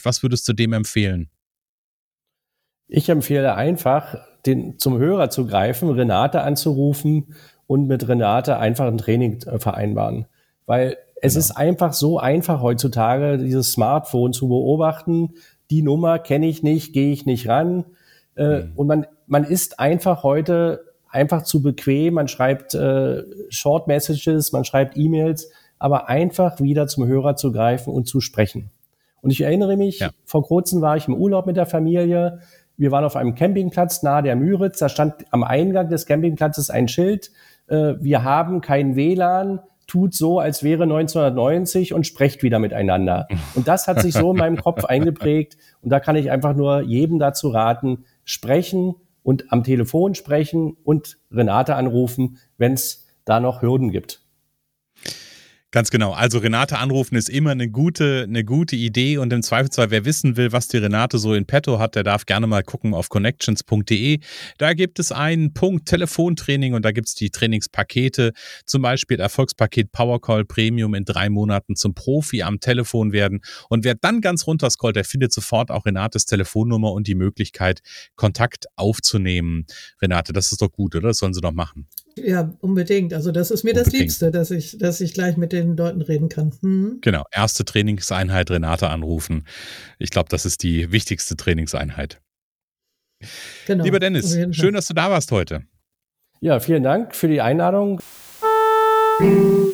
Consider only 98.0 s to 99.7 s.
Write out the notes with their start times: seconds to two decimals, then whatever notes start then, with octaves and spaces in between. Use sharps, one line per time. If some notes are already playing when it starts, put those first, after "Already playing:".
98.44 A4
99.20 E3 F#3 A3 G4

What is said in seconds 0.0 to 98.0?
Was würdest du dem empfehlen? Ich empfehle einfach, den, zum Hörer zu greifen, Renate anzurufen und mit Renate einfach ein Training äh, vereinbaren. Weil es genau. ist einfach so einfach heutzutage, dieses Smartphone zu beobachten. Die Nummer kenne ich nicht, gehe ich nicht ran. Äh, mhm. Und man, man ist einfach heute einfach zu bequem. Man schreibt äh, Short Messages, man schreibt E-Mails, aber einfach wieder zum Hörer zu greifen und zu sprechen. Und ich erinnere mich, ja. vor kurzem war ich im Urlaub mit der Familie. Wir waren auf einem Campingplatz nahe der Müritz. Da stand am Eingang des Campingplatzes ein Schild. Äh, wir haben kein WLAN tut so, als wäre 1990 und sprecht wieder miteinander. Und das hat sich so in meinem Kopf eingeprägt. Und da kann ich einfach nur jedem dazu raten, sprechen und am Telefon sprechen und Renate anrufen, wenn es da noch Hürden gibt. Ganz genau. Also Renate anrufen ist immer eine gute, eine gute Idee und im Zweifelsfall, wer wissen will, was die Renate so in petto hat, der darf gerne mal gucken auf connections.de. Da gibt es einen Punkt Telefontraining und da gibt es die Trainingspakete, zum Beispiel Erfolgspaket Powercall Premium in drei Monaten zum Profi am Telefon werden. Und wer dann ganz runterscrollt, der findet sofort auch Renates Telefonnummer und die Möglichkeit, Kontakt aufzunehmen. Renate, das ist doch gut, oder? Das sollen sie doch machen. Ja, unbedingt. Also das ist mir unbedingt. das Liebste, dass ich, dass ich gleich mit den Leuten reden kann. Mhm. Genau. Erste Trainingseinheit Renate anrufen. Ich glaube, das ist die wichtigste Trainingseinheit. Genau. Lieber Dennis, schön, dass du da warst heute. Ja, vielen Dank für die Einladung.